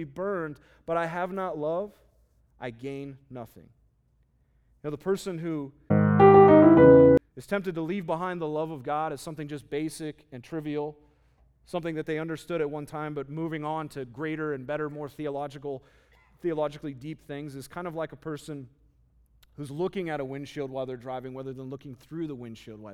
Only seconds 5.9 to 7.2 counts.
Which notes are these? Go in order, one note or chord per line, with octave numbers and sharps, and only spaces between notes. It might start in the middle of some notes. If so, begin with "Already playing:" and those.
Already playing: G#2 D#3
G4
G4
D#4
E4
E2 C#3 E3 B4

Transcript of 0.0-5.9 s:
burned, but I have not love, I gain nothing. Now, the person who